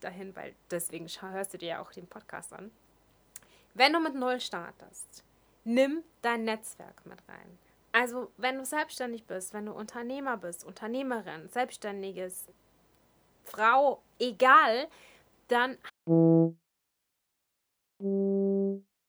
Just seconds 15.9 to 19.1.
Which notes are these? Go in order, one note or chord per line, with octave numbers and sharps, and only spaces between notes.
E3
G3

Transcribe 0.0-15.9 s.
dahin, weil deswegen hörst du dir ja auch den Podcast an. Wenn du mit Null startest, nimm dein Netzwerk mit rein. Also wenn du selbstständig bist, wenn du Unternehmer bist, Unternehmerin, Selbstständiges, Frau, egal, dann